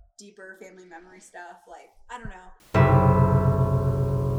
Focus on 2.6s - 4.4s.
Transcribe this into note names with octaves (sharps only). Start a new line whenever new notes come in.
F#1 B1 C3 E5 B5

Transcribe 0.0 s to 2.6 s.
deeper family memory stuff. Like, I don't know.